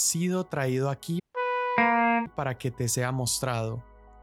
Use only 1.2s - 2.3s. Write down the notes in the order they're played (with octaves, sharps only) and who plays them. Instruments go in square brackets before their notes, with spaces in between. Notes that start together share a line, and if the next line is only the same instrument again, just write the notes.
[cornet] B4
[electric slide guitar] A#3